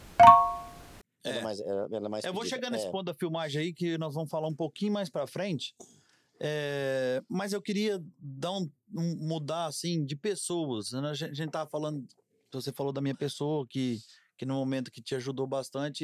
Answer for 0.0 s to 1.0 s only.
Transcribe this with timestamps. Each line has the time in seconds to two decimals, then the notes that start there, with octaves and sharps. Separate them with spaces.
0.20 F5
0.23 A#5
0.27 C#6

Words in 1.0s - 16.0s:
Ela é, É. mais, ela ela é mais Eu vou chegar nesse É, ponto da filmagem aí que nós vamos falar um pouquinho mais pra frente. É, mas eu queria dar um, um- mudar assim de pessoas. né? A gente, a gente tava falando, você falou da minha pessoa que, que no momento que te ajudou bastante.